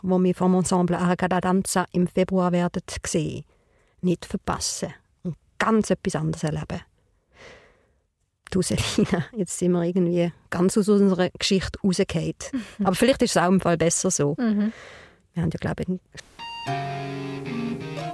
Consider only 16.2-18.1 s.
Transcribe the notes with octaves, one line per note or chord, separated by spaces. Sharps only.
A#5
C#3 C#4 F#4 G4 G5
E2 A#3
D#3
D4 E4 F4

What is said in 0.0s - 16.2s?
wo wir vom Ensemble Aragada Danza im Februar werden sehen. Nicht verpassen und ganz etwas anderes erleben. Du, Selina, jetzt sind wir irgendwie ganz aus unserer Geschichte rausgefallen. Aber vielleicht ist es auch im Fall besser so. Wir haben ja, glaube ich,